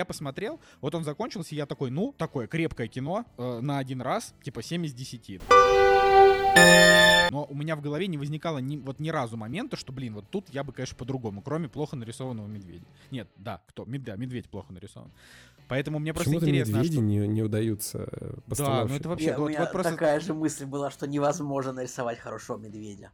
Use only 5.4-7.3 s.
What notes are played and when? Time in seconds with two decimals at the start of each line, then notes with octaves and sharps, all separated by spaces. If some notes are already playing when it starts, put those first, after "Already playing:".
5.51 G4 B4 D6
6.56 F3 D#5 A6